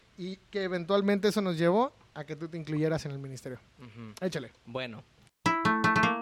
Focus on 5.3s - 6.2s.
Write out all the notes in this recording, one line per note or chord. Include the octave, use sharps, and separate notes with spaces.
E4
A3
A3
A3
A#3